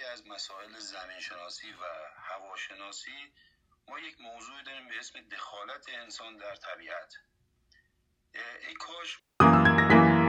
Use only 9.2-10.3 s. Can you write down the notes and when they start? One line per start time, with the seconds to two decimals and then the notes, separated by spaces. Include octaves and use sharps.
9.40 F#2 E3 A#3 D#6
9.53 E6
9.65 G#6
9.78 A#6
9.90 F#2 E3 A#3 B6